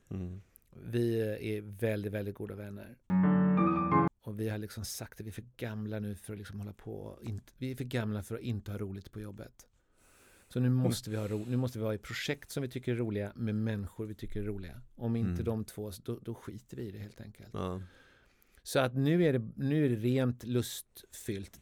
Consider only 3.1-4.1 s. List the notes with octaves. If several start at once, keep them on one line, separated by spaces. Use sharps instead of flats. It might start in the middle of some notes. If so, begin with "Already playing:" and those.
Already playing: F#2
D3
E2 D6
D#6
D6
C#3 E3 C6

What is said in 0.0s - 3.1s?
Mm. Vi är väldigt, väldigt goda vänner.